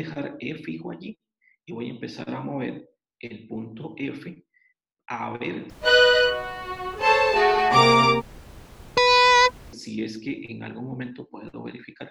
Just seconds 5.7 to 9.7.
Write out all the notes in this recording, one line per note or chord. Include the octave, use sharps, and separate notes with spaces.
B4 D#5 F#6
F#4
A4 C5 C#5 A5
A3 F#4 G#4
C3 A#3 A#5 D6
B4